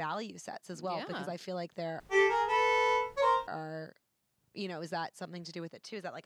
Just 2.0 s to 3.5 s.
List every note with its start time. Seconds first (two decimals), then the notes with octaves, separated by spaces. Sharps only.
2.11 G4 A4
2.29 G#4 A#4
2.48 A4 B4
3.17 C#5
3.21 A#4 C5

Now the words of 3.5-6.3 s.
are, you know, is that something to do with it too? Is that like